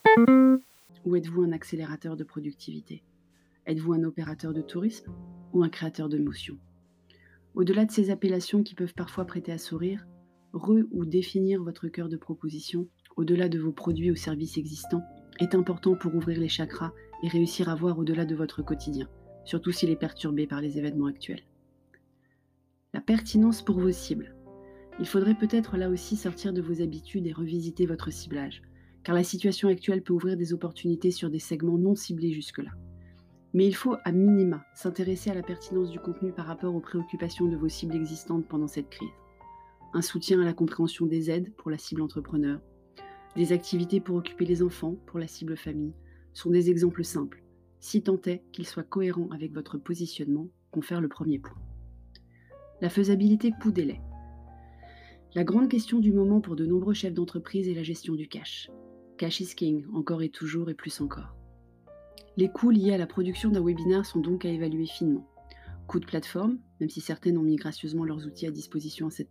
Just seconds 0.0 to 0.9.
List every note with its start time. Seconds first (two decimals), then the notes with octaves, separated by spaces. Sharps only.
0.06 A4
0.17 A#3
0.28 C4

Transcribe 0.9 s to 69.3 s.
Ou êtes-vous un accélérateur de productivité? Êtes-vous un opérateur de tourisme ou un créateur de motion? Au-delà de ces appellations qui peuvent parfois prêter à sourire, re ou définir votre cœur de proposition, au-delà de vos produits ou services existants, est important pour ouvrir les chakras et réussir à voir au-delà de votre quotidien, surtout s'il est perturbé par les événements actuels. La pertinence pour vos cibles. Il faudrait peut-être là aussi sortir de vos habitudes et revisiter votre ciblage, car la situation actuelle peut ouvrir des opportunités sur des segments non ciblés jusque-là. Mais il faut, à minima, s'intéresser à la pertinence du contenu par rapport aux préoccupations de vos cibles existantes pendant cette crise. Un soutien à la compréhension des aides pour la cible entrepreneur, des activités pour occuper les enfants pour la cible famille, sont des exemples simples, si tant est qu'ils soient cohérents avec votre positionnement, confère le premier point. La faisabilité coût-délai. La grande question du moment pour de nombreux chefs d'entreprise est la gestion du cash. Cash is king, encore et toujours et plus encore. Les coûts liés à la production d'un webinar sont donc à évaluer finement. Coût de plateforme, même si certaines ont mis gracieusement leurs outils à disposition à cette